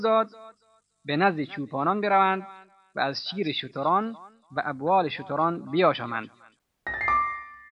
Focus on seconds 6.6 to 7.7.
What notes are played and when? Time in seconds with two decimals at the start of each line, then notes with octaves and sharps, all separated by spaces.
6.87 A#6
6.94 A6
7.01 C7
7.08 D6